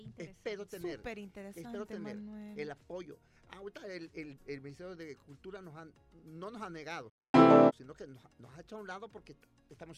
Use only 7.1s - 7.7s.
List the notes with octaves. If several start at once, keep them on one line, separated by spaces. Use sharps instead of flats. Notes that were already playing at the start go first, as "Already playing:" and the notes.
C3 E3 A3 C4 E4
A3 D4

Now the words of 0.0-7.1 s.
interesante. espero tener Súper interesante, espero tener Manuel. el apoyo. Ahorita el, el- el Ministerio de Cultura nos han, no nos ha negado,